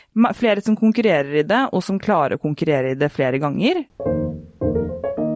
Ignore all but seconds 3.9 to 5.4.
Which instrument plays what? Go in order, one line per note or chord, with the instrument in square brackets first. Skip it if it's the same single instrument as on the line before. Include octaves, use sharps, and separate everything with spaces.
[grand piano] C#5
F1 D#2 D#3 A#3 C5
F1 D#2 D#3 A#3 C5
A#4
C5
C#5
D#3 A#3 D#5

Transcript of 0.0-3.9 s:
flere som konkurrerer i det, og som klarer å konkurrere i det flere ganger.